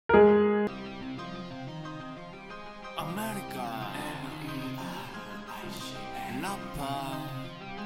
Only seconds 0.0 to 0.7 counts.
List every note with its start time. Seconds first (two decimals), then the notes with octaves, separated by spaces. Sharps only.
0.09 A#4
0.14 G#3 G#4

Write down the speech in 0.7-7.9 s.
アメリカ。ラッパー。